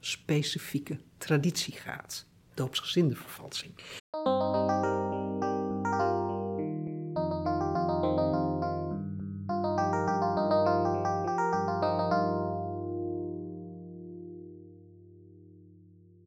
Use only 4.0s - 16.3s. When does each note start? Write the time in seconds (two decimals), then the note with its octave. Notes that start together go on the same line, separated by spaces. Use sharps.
4.14 D#4
4.26 G2 C4
4.40 D#4
4.54 G3 D#4
4.69 G4
4.83 G3 A#4
5.12 G3
5.42 G3 G4
5.70 G2
5.85 A#4
5.93 G4
5.99 G3 F4
6.29 G3
6.59 D#3
6.87 D#3
7.16 F2 D#4
7.31 D#4
7.45 D#3 F4
7.61 G4
7.75 F2 F4
7.89 D#4
8.03 D#3 C4
8.18 D#4
8.33 F2 F4
8.62 D#3 F4
8.91 G2
9.20 G2
9.49 G2 F4
9.64 D#4
9.78 F3 G4
9.93 A#4
10.08 G2 G4
10.22 F4
10.37 G2 D#4
10.51 D#4
10.65 F3 F4
10.85 G4
10.94 F3
11.05 G4
11.24 F3 G4
11.38 A#4
11.53 G2 G4
11.68 F4
11.82 F3 D#4
11.99 D#4
12.11 G2 F4